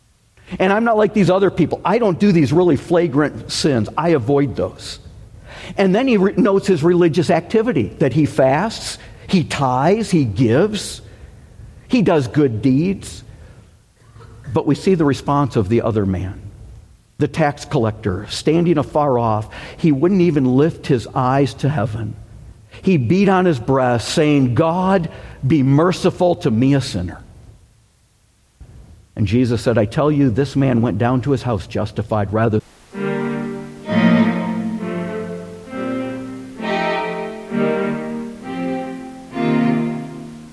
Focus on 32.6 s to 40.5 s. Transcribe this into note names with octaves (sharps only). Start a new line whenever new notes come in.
D3 G3 A#3
A2 F3 A#3 D#4
G2 F3 A3
A#2 G3 C4
F3 A3 D#4 G4
D#3 G3 A#3
A2 F3 C4 G4
C3 D#3 A#3 F4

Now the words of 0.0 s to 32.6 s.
And I'm not like these other people. I don't do these really flagrant sins, I avoid those. And then he re- notes his religious activity that he fasts, he tithes, he gives, he does good deeds. But we see the response of the other man the tax collector, standing afar off, he wouldn't even lift his eyes to heaven. He beat on his breast, saying, God, be merciful to me, a sinner. And Jesus said, I tell you, this man went down to his house justified rather